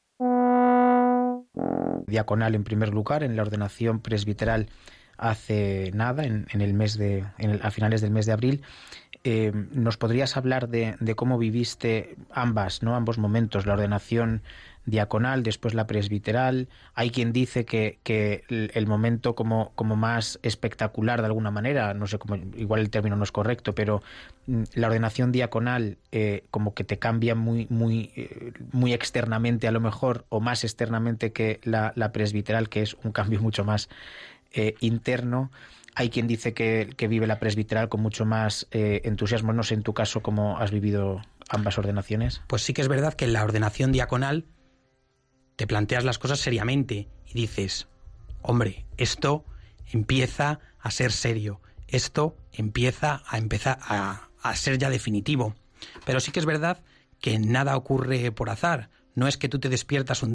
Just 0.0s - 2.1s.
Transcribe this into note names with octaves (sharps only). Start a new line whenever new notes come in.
B3
F1